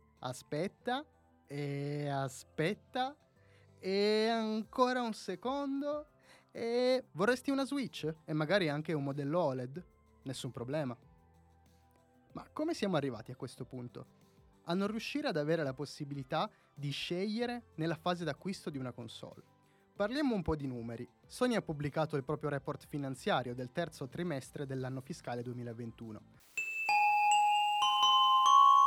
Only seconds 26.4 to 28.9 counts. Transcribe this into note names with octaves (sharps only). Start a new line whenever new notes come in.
E7
G#5
F7
C6
C6
C#6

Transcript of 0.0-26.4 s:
Aspetta e aspetta e ancora un secondo e vorresti una Switch e magari anche un modello OLED? Nessun problema. Ma come siamo arrivati a questo punto? A non riuscire ad avere la possibilità di scegliere nella fase d'acquisto di una console. Parliamo un po' di numeri. Sony ha pubblicato il proprio report finanziario del terzo trimestre dell'anno fiscale 2021,